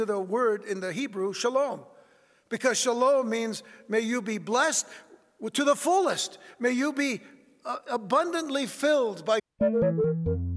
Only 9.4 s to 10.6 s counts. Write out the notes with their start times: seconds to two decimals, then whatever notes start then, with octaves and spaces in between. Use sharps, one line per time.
9.61 A3 D5
9.73 A#4
9.82 E3 C#5
9.97 A4
10.04 E3 A#4
10.26 F2 A#4